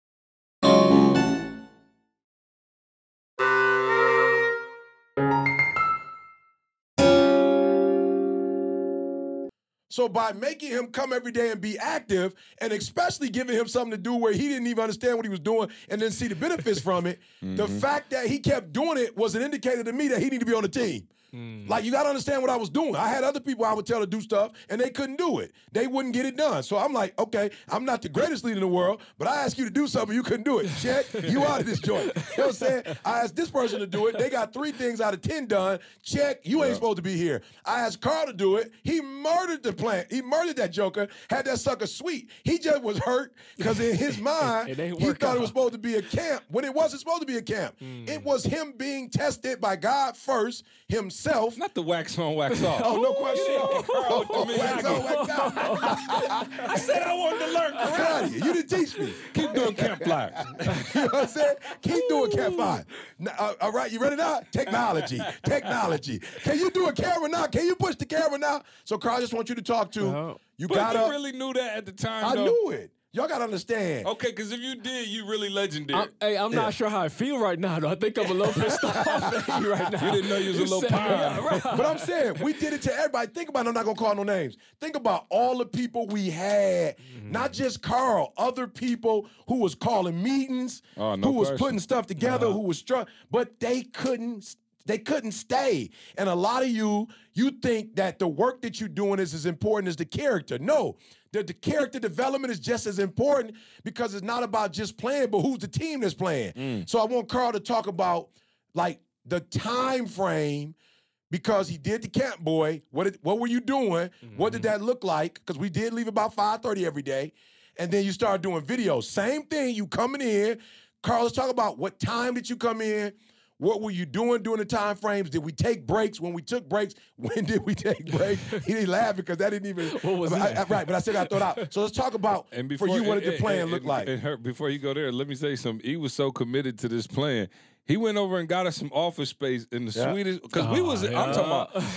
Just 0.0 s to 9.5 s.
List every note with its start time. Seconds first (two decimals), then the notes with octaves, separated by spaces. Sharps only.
0.63 C#2 F#3 D#4 F4
0.90 C#2
1.15 A1 F#5 A5
3.40 C3 B4
3.88 A#4
5.17 C#3
5.31 A#5
5.46 C7
5.59 C7
5.76 E6
6.98 G3 C#4 F4 G4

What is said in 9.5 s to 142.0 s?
So by making him come every day and be active, and especially giving him something to do where he didn't even understand what he was doing and then see the benefits from it, the mm-hmm. fact that he kept doing it was an indicator to me that he needed to be on the team. Mm. Like you gotta understand what I was doing. I had other people I would tell to do stuff and they couldn't do it. They wouldn't get it done. So I'm like, okay, I'm not the greatest leader in the world, but I asked you to do something, you couldn't do it. Check, you out of this joint. You know what I'm saying? I asked this person to do it. They got three things out of ten done. Check, you ain't supposed to be here. I asked Karl to do it. He murdered the plant. He murdered that joker, had that sucker sweet. He just was hurt because in his mind, he work thought it was supposed to be a camp when it wasn't supposed to be a camp. Mm. It was him being tested by God first, himself. Not the wax on, wax off. Oh, no question. Oh, Oh, I wax on, wax out. I said I wanted to learn. Get out of. You didn't teach me. Keep doing camp flyers. You know what I'm saying? Keep doing Cat 5. Now, uh, all right, you ready now? Technology. Technology. Can you do a camera now? Can you push the camera now? So, Carl, I just want you to talk to. Uh-huh. You But got you really knew that at the time, I though. knew it. Y'all got to understand. Okay, because if you did, you really legendary. I'm, hey, I'm Yeah. not sure how I feel right now. Though I think I'm a little pissed off at you right now. You didn't know you was a little said- pie. Yeah, right. But I'm saying we did it to everybody. Think about it. I'm not gonna call no names. Think about all the people we had, Mm-hmm. not just Karl, other people who was calling meetings, Oh, no who was question. putting stuff together, who was struck, but they couldn't. They couldn't stay. And a lot of you, you think that the work that you're doing is as important as the character. No, the, the character development is just as important because it's not about just playing, but who's the team that's playing. Mm. So I want Karl to talk about like the time frame because he did the camp boy. What did, what were you doing? What did that look like? Because we did leave about 5:30 every day. And then you started doing videos. Same thing, you coming in. Karl, let's talk about what time did you come in? What were you doing during the time frames? Did we take breaks? When we took breaks, when did we take breaks? he didn't laugh because that didn't even. What was I- that? I- right, but I still got it out. So let's talk about And for before you what did the plan look like? And her, before you go there, let me say something. He was so committed to this plan. He went over and got us some office space in the Yeah. sweetest because we was. I'm talking oh, about.